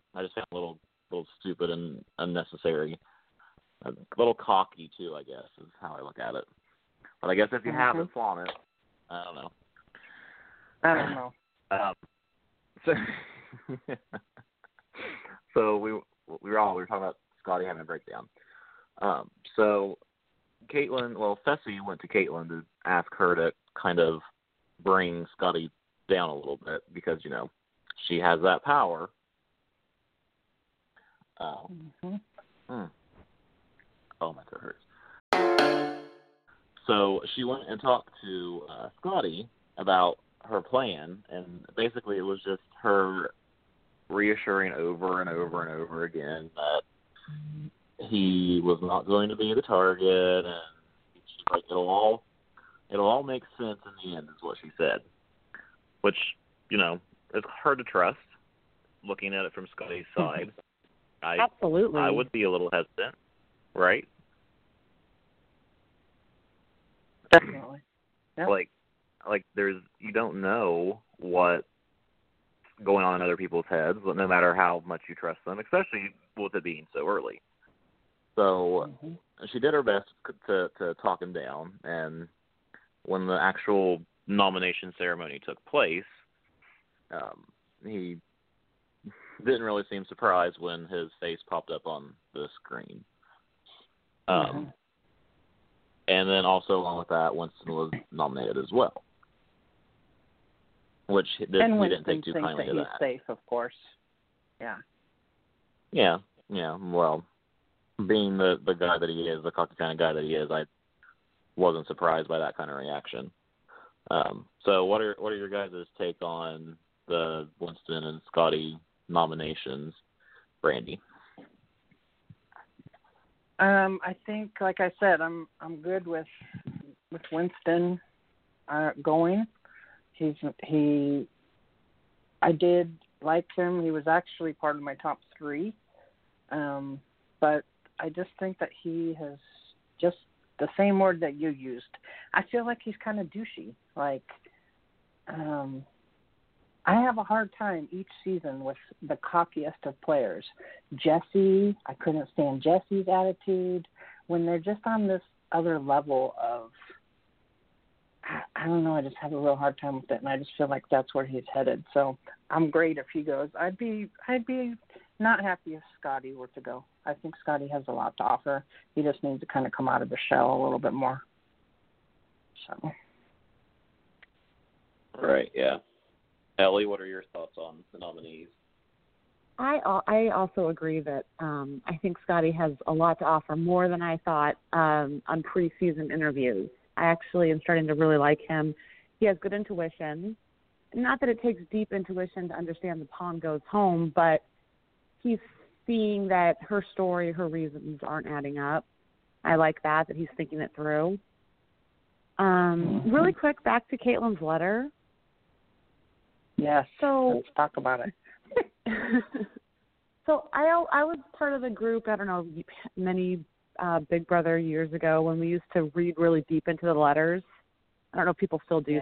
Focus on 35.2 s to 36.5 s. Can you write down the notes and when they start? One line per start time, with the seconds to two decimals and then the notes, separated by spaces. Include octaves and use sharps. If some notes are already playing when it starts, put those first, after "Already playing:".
35.32 F#3 F4 A4 C#5
35.59 D3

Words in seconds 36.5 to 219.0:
So she went and talked to uh, Scottie about her plan, and basically it was just her reassuring over and over and over again that he was not going to be the target, and she's like, it'll all It'll all make sense in the end, is what she said. Which, you know, is hard to trust. Looking at it from Scottie's side, I Absolutely. I would be a little hesitant, right? Definitely. Yep. Like, like there's you don't know what's going on in other people's heads, but no matter how much you trust them, especially with it being so early. So Mhm. she did her best to to talk him down and when the actual nomination ceremony took place um he didn't really seem surprised when his face popped up on the screen um Mhm. And then also along with that winston was nominated as well which this, we didn't take too kindly that to he's that safe, of course. Yeah. Yeah, yeah. Well, being the the guy that he is, the cocky kind of guy that he is, I wasn't surprised by that kind of reaction. Um, so, what are what are your guys' take on the Winston and Scottie nominations, Brandi? Um, I think, like I said, I'm I'm good with with Winston uh, going. He's he. I did like him. He was actually part of my top three, um, but I just think that he has just the same word that you used. I feel like he's kind of douchey. Like, um, I have a hard time each season with the cockiest of players. Jesse, I couldn't stand Jesse's attitude when they're just on this other level of. I, don't know. I just have a real hard time with it, and I just feel like that's where he's headed. So I'm great if he goes. I'd be I'd be not happy if Scottie were to go. I think Scottie has a lot to offer. He just needs to kind of come out of the shell a little bit more. So Right. Yeah. Ellie, what are your thoughts on the nominees? I I also agree that um, I think Scottie has a lot to offer, more than I thought um, on preseason interviews. I actually am starting to really like him. He has good intuition. Not that it takes deep intuition to understand the pawn goes home, but he's seeing that her story, her reasons aren't adding up. I like that that he's thinking it through. Um, really quick, back to Kaitlyn's letter. Yes, So let's talk about it. so I I was part of the group. I don't know many uh, Big Brother years ago when we used to read really deep into the letters. I don't know if people still do Yeah.